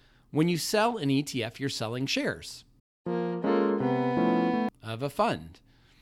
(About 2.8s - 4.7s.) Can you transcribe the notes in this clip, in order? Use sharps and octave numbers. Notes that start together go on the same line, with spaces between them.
F3 A#3
G#3 A#3 C#4 F4 A4
C3 B3
F3 A3 C#4 E4
A3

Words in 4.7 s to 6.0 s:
of a fund.